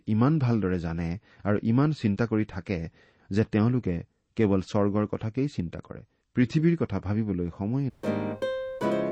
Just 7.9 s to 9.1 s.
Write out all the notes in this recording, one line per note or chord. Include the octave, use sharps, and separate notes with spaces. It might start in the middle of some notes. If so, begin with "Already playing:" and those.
G#2 D#3 G3 A#3 D4 C5
C5
C#3 F3 G#3 B3 E4 B4
C5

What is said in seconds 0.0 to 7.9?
ইমান ভালদৰে জানে আৰু ইমান চিন্তা কৰি থাকে যে তেওঁলোকে কেৱল স্বৰ্গৰ কথাকেই চিন্তা কৰে পৃথিৱীৰ কথা ভাবিবলৈ সময়ে